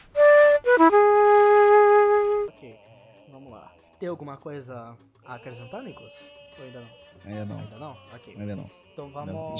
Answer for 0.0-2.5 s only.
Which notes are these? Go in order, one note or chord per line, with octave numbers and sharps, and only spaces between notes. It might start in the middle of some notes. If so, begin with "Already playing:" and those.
D5
B4
E4
G#4